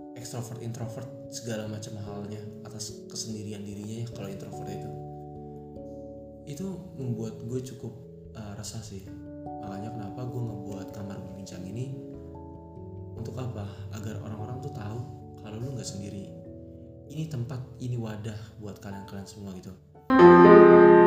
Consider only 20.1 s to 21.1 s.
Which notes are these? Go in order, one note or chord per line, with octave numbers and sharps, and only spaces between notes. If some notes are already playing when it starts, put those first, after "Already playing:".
Already playing: C4
F3
G#3